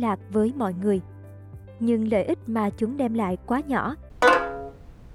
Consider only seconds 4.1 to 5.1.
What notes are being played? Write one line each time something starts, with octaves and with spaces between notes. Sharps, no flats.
B3
F3
C#3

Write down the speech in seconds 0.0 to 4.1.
lạc với mọi người. Nhưng lợi ích mà chúng đem lại quá nhỏ